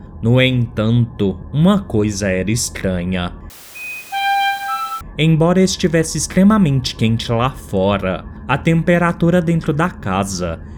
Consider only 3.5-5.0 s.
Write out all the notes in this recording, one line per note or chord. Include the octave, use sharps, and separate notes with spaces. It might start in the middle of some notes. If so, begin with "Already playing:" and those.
D#7
G5
E6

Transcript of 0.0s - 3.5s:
No entanto, uma coisa era estranha.